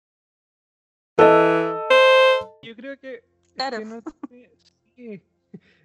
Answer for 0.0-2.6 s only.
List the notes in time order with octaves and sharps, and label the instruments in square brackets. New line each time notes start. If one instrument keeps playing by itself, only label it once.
[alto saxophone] E3 [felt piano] A4 D#5
[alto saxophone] C5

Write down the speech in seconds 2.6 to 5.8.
Yo creo que. es Claro. que no sí.